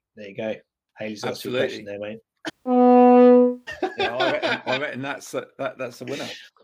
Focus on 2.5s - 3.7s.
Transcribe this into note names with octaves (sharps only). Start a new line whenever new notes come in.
B3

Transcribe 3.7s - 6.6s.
yeah, I reckon, I reckon that's a, that, that's the winner.